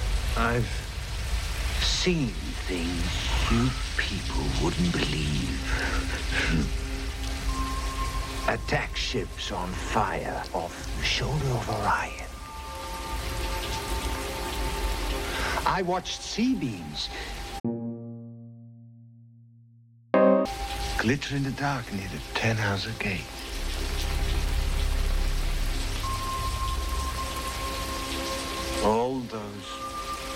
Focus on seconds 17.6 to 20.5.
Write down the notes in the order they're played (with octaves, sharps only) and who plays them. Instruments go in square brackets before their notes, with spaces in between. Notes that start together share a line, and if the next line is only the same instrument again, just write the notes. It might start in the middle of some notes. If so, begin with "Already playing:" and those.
[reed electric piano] A#2
G3 C4 D#4 C5 C#5 D#5